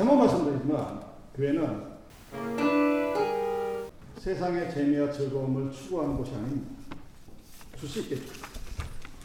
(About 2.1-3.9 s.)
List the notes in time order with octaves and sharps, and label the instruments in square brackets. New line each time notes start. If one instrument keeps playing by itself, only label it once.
[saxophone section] A2 C#3 A#3
[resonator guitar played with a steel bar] D4 [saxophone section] E4 B4
[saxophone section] G3 A#4 [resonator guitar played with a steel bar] G#4